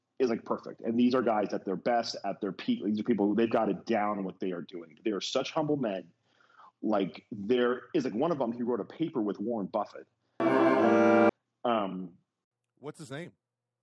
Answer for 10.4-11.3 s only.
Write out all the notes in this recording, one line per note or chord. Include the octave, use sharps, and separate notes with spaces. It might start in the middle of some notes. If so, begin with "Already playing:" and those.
Already playing: C3 G3 A#3 E4
A2 G3 A#3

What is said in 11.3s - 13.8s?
Um what's his name?